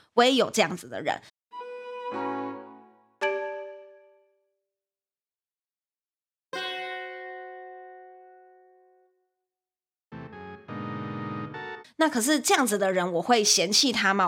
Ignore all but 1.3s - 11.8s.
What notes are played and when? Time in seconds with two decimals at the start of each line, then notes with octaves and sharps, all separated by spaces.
1.52 B4 B5
2.12 A2 C#4 F#4 A#5
3.21 G4 D5 A5 G#6 D7 F#7
6.53 F#4 C5
10.12 E2 C3 A3
10.33 F#2 G#4
10.68 G#2 B2 D3 A#3 D#4
11.54 F#4 A4 A#4 A5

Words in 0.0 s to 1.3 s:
我也有这样子的人。